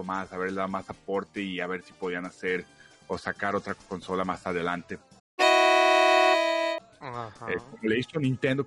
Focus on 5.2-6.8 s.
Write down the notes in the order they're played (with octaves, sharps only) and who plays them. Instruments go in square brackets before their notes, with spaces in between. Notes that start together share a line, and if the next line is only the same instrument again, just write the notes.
[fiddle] E4 D#5 [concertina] F#4